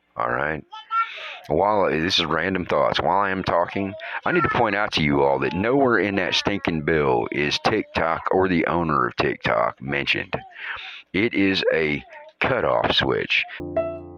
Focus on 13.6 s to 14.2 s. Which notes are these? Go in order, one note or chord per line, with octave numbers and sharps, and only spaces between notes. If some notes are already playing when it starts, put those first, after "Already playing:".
Already playing: F2 D3
E5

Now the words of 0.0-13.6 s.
All right while this is random thoughts, while I am talking, I need to point out to you all that nowhere in that stinking bill is TikTok or the owner of TikTok mentioned. It is a cutoff switch.